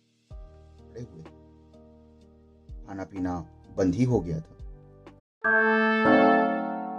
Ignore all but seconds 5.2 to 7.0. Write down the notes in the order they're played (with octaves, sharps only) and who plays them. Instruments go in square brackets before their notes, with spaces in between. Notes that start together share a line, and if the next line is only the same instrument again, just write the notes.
[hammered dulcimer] A3 [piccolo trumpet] A4 [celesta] D6 G6 G#6
[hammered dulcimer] F#3 F5 G5 [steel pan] C4 D#4 C#5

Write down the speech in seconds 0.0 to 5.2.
पड़े हुए। खाना पीना बंद ही हो गया था।